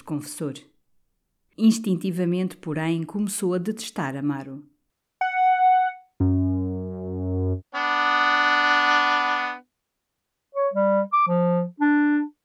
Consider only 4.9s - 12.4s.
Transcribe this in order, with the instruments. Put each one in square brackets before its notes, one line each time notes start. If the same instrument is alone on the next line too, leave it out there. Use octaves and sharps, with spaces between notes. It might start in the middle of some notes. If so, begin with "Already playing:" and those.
[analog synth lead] F#5
F#2
[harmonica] B3 D4
[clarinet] C#5
G3
D6
F3
D4